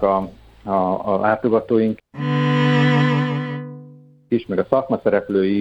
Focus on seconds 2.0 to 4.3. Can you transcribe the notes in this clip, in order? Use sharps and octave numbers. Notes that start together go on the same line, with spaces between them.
D3 B3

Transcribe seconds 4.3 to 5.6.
is, meg a szakma szereplői